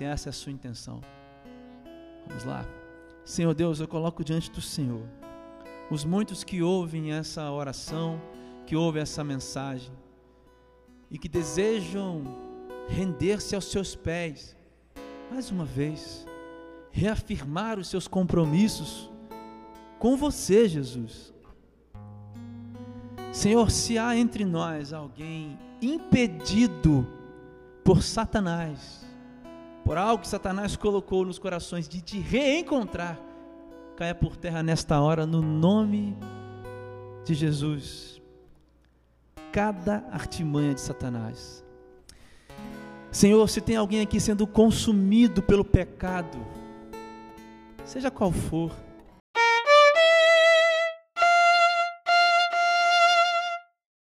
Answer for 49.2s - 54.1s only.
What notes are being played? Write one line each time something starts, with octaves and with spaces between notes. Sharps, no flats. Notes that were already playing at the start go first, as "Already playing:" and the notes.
A#4
D5
E5
F5
F5
F5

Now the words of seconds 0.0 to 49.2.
essa é a sua intenção. Vamos lá. Senhor Deus, eu coloco diante do Senhor os muitos que ouvem essa oração, que ouvem essa mensagem e que desejam render-se aos seus pés, mais uma vez, reafirmar os seus compromissos com você, Jesus. Senhor, se há entre nós alguém impedido por Satanás, por algo que Satanás colocou nos corações de te reencontrar, caia por terra nesta hora, no nome de Jesus. Cada artimanha de Satanás. Senhor, se tem alguém aqui sendo consumido pelo pecado, seja qual for,